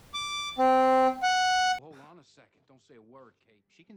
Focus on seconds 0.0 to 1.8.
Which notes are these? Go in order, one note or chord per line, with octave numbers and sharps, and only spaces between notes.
D6
C4
F#5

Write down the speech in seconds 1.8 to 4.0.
hold on a second. Don't say a word, Kate. She can